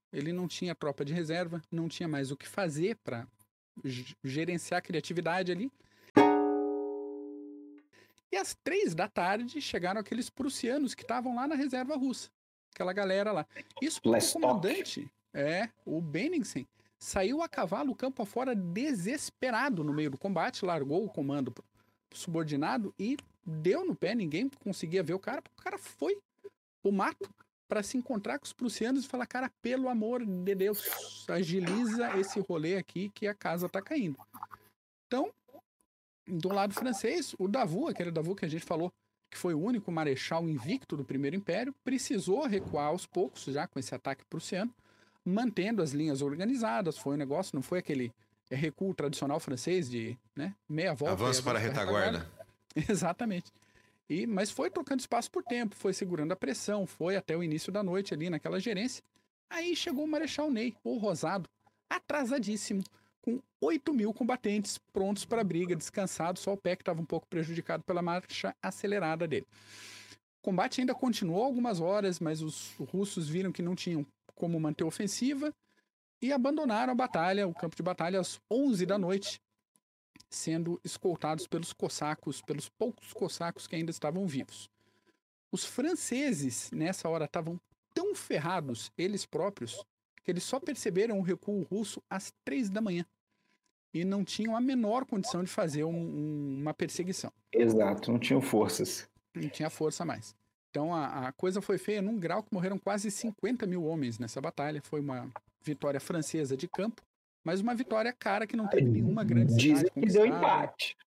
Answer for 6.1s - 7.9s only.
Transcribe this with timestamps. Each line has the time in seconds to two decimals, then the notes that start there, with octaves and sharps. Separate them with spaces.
6.17 D4 G#4 C#5 F#5 A#5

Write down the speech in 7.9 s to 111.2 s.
E às três da tarde chegaram aqueles prussianos que estavam lá na reserva russa. Aquela galera lá. Isso porque o comandante, é, o Benningsen, saiu a cavalo campo afora desesperado no meio do combate, largou o comando subordinado e deu no pé, ninguém conseguia ver o cara, porque o cara foi o mato para se encontrar com os prussianos e falar, cara, pelo amor de Deus, agiliza esse rolê aqui que a casa tá caindo. Então, do lado francês, o Davu, aquele Davu que a gente falou, que foi o único marechal invicto do Primeiro Império, precisou recuar aos poucos, já com esse ataque prussiano, mantendo as linhas organizadas. Foi um negócio, não foi aquele é, recuo tradicional francês de né, meia volta. Avanço para a avanço retaguarda. Exatamente. E, mas foi trocando espaço por tempo, foi segurando a pressão, foi até o início da noite ali naquela gerência. Aí chegou o Marechal Ney, ou Rosado, atrasadíssimo, com 8 mil combatentes prontos para a briga, descansados, só o pé que estava um pouco prejudicado pela marcha acelerada dele. O combate ainda continuou algumas horas, mas os russos viram que não tinham como manter a ofensiva e abandonaram a batalha, o campo de batalha, às 11 da noite, sendo escoltados pelos cossacos, pelos poucos cossacos que ainda estavam vivos. Os franceses, nessa hora, estavam tão ferrados, eles próprios, que eles só perceberam o recuo russo às três da manhã. E não tinham a menor condição de fazer um- um- uma perseguição. Exato, não tinham forças. Não tinha força mais. Então a, a coisa foi feia num grau que morreram quase 50 mil homens nessa batalha. Foi uma vitória francesa de campo, mas uma vitória cara que não teve nenhuma grande Dizem cidade que deu empate.